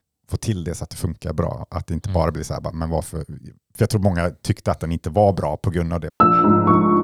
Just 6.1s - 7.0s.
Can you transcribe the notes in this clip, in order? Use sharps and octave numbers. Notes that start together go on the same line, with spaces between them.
A#1 E6
G#2 F3
A#1 C#6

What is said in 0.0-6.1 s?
få till det så att det funkar bra. Att det inte Mm. bara blir så här, men varför? För jag tror många tyckte att den inte var bra på grund av det.